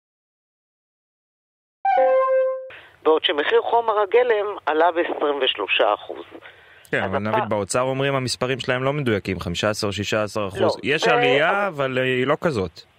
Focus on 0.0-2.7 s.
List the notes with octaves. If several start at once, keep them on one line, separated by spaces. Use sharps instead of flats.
G5
F#5
C5